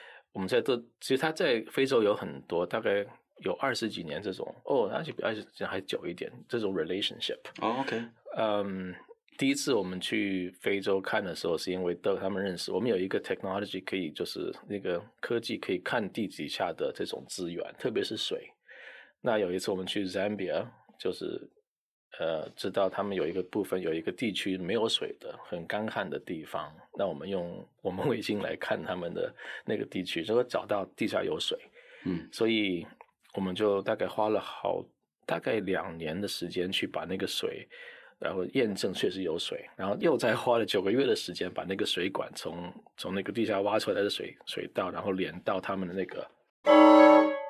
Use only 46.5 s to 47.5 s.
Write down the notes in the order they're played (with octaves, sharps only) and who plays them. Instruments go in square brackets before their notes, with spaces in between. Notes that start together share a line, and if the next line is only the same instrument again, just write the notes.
[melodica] G3 A4 [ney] D#4 [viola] C#5 [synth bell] D5 A5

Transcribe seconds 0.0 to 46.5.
我们在这，其实他在非洲有很多，大概 有二十几年这种哦，而且比二十几年还久一点这种 relationship。哦，OK，嗯，第一次我们去非洲看的时候，是因为 dog 他们认识，我们有一个 technology 可以，就是那个科技可以看地底下的这种资源，特别是水。那有一次我们去 Zambia，就是。呃，知道他们有一个部分，有一个地区没有水的，很干旱的地方。那我们用我们卫星来看他们的那个地区，就会找到地下有水。嗯，所以我们就大概花了好大概两年的时间去把那个水，然后验证确实有水，然后又再花了九个月的时间把那个水管从从那个地下挖出来的水水道，然后连到他们的那个